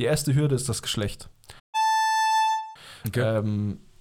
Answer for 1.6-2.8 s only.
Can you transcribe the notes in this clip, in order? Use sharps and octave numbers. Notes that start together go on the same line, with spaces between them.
A5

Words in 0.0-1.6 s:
Die erste Hürde ist das Geschlecht.